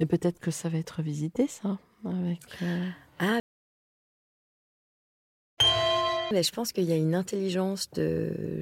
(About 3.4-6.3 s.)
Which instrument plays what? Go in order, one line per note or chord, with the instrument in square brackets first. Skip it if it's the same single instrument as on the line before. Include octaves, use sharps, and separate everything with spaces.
[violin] F4 E5 [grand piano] G7